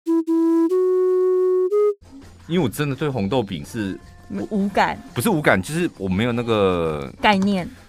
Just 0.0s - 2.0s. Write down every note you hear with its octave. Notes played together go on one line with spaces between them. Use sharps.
E4
E4
F#4
G#4